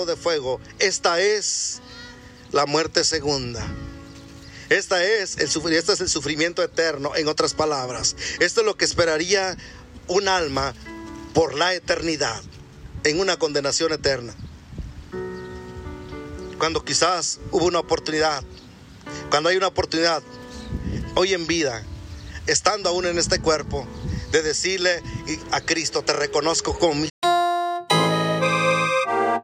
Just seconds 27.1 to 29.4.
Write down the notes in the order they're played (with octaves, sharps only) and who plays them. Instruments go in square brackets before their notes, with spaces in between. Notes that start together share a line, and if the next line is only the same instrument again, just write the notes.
[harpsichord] F4
[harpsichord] A1 G#4 B5 [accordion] F2 C6
[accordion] D#5
C5 D6 D#6
A2 A#3 G4